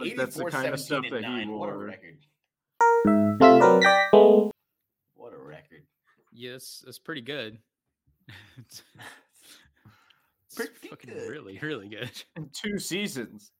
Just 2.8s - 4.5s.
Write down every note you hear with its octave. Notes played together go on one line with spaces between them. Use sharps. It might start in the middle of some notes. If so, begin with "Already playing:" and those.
A#4
G#2 E5
C3 A3 F4 E6 B6
F#3 C4 A#4 B4 D5
D5 G5 A#6 B6
G#3 A3 B3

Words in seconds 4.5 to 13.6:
What a record. Yes, that's pretty good. it's pretty fucking good. really, really good. In two seasons.